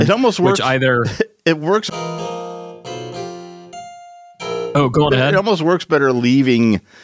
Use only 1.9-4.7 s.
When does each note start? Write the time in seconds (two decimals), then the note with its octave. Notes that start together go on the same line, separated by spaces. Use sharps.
1.91 E3 G#3 D#4 F4 A#4 B4
2.18 F3 G#3 A#3 D#4
2.85 B1 F4 C5 B5
3.12 F2 F4 G4
3.73 F5
4.40 A#1 A#2 E4 A4 A#4 G5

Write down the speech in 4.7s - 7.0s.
Oh, go ahead. It almost works better leaving